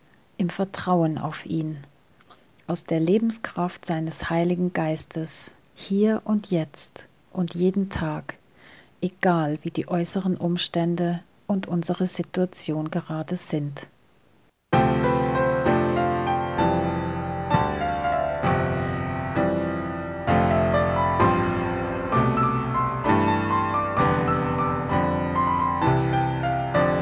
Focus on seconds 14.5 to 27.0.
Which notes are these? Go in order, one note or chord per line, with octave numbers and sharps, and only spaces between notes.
D2 C3 F3 A3 C4 G5
B4
C5
F2 C3 F3 A3 D4 C5
F5
G5
F1 F2 E3 G3 A5
D2 D3 G3 D4 A5
F5
F5
E5
G1 F2 C3
F2 E3 G3
F1 F2 D3 A3 F5
E5
D5
B5
A1 G2 F3 C4 C6
C2 B2 A3 D6
E6
D6
C6
G2 E3 A3 D4 B5
A5
C6
D6
F1 E2 D3 G3 B3 D6
E6
D6
F2 D3 G3 B5
C6
B5
C6
C2 C3 E3 A5
G5
F5
F1 F2 D3 D5